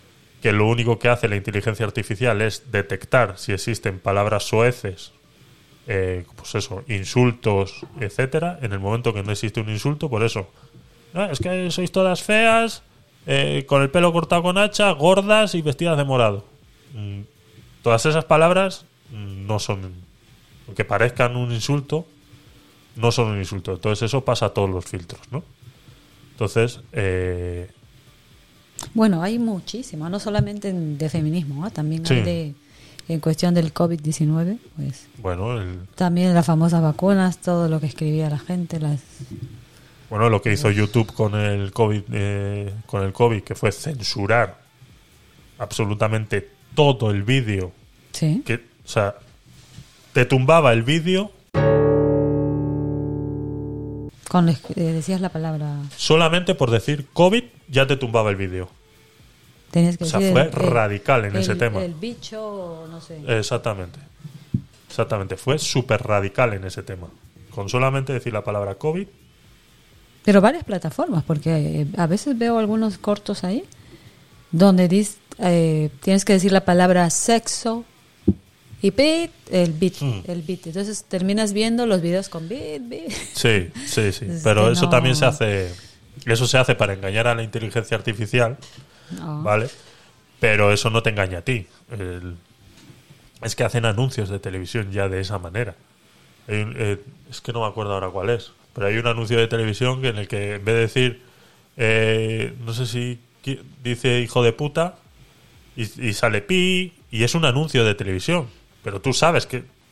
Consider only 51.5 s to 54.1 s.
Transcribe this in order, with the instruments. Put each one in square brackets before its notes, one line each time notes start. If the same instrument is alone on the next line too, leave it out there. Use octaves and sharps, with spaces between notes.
[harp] D2 A2 D3 G4 C#5 A#5